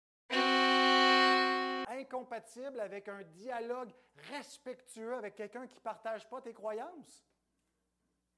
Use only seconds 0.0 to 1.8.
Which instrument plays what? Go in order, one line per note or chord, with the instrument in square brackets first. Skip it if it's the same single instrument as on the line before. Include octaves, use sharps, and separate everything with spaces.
[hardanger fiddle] C4 F#4